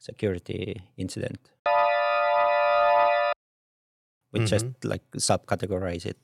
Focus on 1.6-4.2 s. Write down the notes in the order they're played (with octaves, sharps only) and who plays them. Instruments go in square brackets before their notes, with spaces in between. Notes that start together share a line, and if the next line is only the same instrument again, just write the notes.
[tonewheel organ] D5 F5 A5 B5 D#6